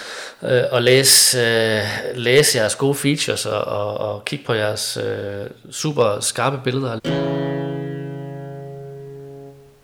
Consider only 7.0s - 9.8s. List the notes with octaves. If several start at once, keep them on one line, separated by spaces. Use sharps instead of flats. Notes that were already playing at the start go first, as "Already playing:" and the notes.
C#3 E3 C#4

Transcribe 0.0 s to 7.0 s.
øh, at læse, øh, læse jeres gode features og, og, og kigge på jeres øh, super skarpe billeder af